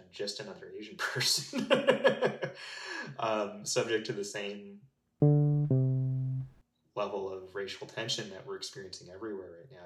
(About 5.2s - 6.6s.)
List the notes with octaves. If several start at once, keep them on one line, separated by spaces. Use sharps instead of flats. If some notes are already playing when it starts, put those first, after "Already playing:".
D3
C3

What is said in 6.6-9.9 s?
level of racial tension that we're experiencing everywhere right now.